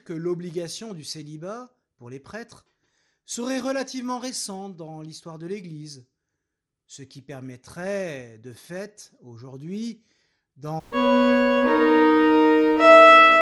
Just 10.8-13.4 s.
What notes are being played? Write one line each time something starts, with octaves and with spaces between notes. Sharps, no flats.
B3 C#5
D#4 A#4
E5